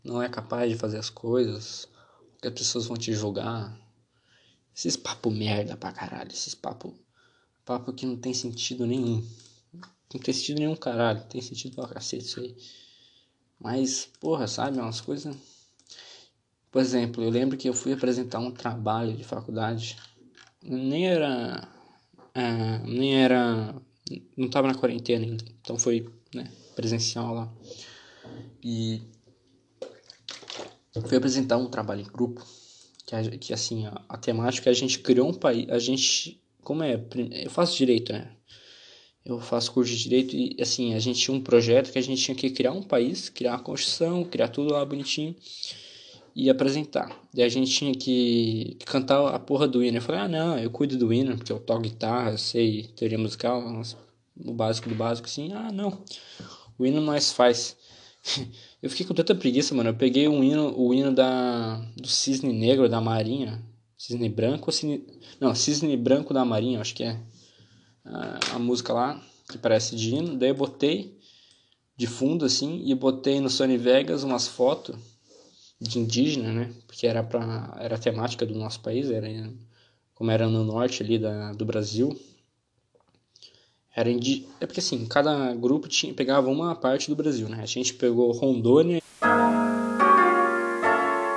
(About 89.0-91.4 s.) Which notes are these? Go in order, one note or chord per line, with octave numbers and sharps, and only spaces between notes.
G#2 A#3 G#4 E5
C#4 F#4 G4
F4
C#4 F4 A4 E5